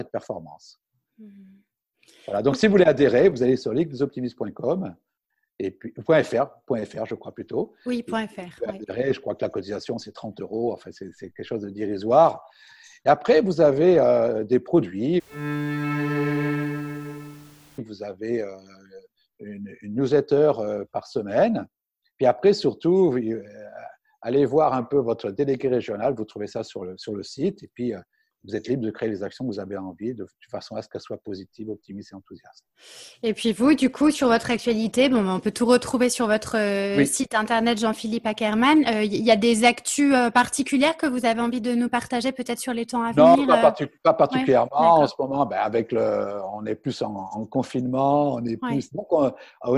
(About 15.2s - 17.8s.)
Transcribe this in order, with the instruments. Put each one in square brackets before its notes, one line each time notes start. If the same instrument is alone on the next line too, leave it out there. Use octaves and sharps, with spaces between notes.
[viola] D3 A4